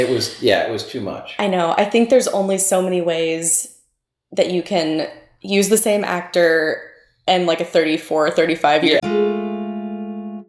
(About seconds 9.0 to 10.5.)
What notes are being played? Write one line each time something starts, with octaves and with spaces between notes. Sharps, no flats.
G#3 A3 F4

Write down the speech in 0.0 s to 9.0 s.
it was yeah it was too much I know. I think there's only so many ways that you can use the same actor and like a 34 35 year Yeah.